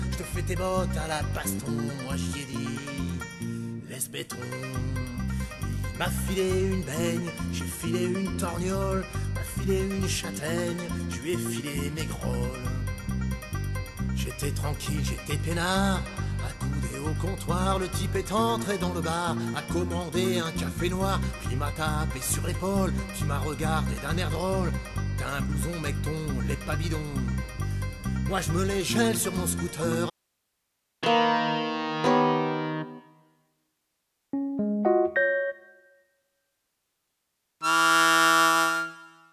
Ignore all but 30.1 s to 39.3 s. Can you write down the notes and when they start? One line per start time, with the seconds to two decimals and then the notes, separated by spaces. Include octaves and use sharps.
31.03 D#3 A#3 B4
32.04 B3 G4 C#5
34.33 C#4
34.59 G#3
34.85 F4 F#4 D#5 F#5
35.16 C#5 G6 A#6
37.64 E3 F6